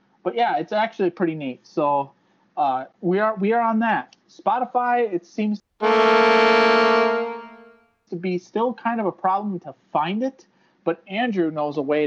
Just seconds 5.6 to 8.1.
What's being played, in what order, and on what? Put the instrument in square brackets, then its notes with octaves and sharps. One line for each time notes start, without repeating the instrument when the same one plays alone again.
[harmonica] A3 A#3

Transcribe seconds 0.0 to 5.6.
But yeah, it's actually pretty neat. So uh, we are we are on that. Spotify, it seems